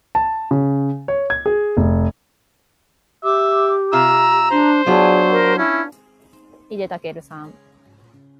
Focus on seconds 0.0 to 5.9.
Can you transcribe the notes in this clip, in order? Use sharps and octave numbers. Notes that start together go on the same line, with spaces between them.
A5
C#3
C#5
G#6
G#4
F1
G4 E5 D6
C3 F4 E5 A#5 E6
D4 C5
F#3 B3 D4 F4 G#4
A#4
C#4 E4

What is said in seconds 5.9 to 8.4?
井出武さん。